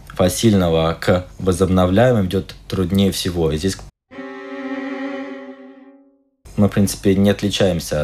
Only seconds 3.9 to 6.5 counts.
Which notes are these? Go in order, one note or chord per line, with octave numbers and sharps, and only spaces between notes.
C4 C#4 G4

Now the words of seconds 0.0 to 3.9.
фасильного к возобновляемым идет труднее всего. И здесь